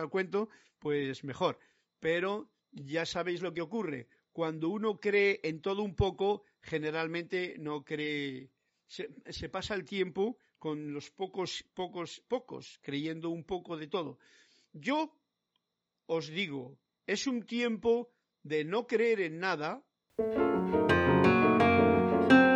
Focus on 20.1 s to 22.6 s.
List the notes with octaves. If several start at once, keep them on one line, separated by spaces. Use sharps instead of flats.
A3
C#4 F4 A4
F#3
A3 D#4 A#4
F2 F3
C#3 F#3
A#2 F#3
A3 D#4
F#2 A#3
D#3 F#3 A3 C#4
F#3
A3 C#4 F4
F#3 C4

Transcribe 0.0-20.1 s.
al cuento, pues mejor. Pero ya sabéis lo que ocurre. Cuando uno cree en todo un poco, generalmente no cree se, pasa el tiempo con los pocos, pocos, pocos, creyendo un poco de todo. Yo os digo, es un tiempo de no creer en nada,